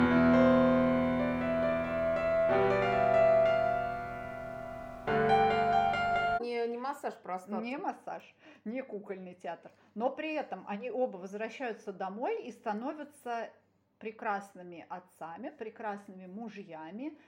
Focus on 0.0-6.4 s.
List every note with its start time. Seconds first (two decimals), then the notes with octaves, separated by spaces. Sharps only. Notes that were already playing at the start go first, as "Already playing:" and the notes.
Already playing: E2 B2 B3
0.11 E4
0.33 C5
1.19 D5
1.41 E5
1.63 D5
1.84 E5
2.16 E5
2.49 B2 G3 B3 D5
2.70 D5
2.82 F5
2.92 E5
3.14 E5
3.46 F5
5.07 G2 D3 A3 F5
5.29 G5
5.50 F5
5.73 G5
5.93 F5
6.16 F5